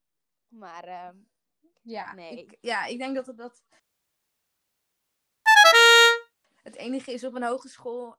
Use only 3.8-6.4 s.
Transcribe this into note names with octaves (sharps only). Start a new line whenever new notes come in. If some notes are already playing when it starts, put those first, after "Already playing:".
A5
G#5
E5
A#4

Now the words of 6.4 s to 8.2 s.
het enige is op een hogeschool.